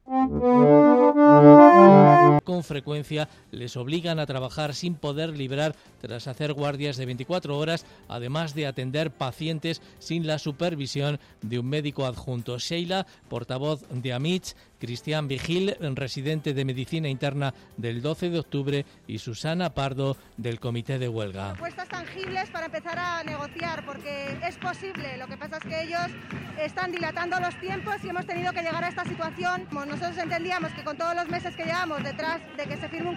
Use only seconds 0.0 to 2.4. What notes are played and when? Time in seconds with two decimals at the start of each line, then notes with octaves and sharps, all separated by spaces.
0.09 C4
0.23 D2
0.38 B3
0.54 D3
0.68 D4
0.84 B3
0.98 D4
1.13 D4
1.28 D3
1.43 D4
1.57 F4
1.73 G3
1.87 D3
2.03 F4
2.18 D3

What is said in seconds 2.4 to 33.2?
con frecuencia les obligan a trabajar sin poder librar tras hacer de 24 horas, además de atender pacientes sin la supervisión de un médico adjunto. Sheila, portavoz de AMITS, Cristian Vigil, residente de Medicina Interna del 12 de octubre, y Susana Pardo, del Comité de Huelga. Propuestas tangibles para empezar a negociar, porque es posible. Lo que pasa es que ellos están dilatando los tiempos y hemos tenido que llegar a esta situación. Nosotros entendíamos que con todos los meses que llevamos detrás de que se firme un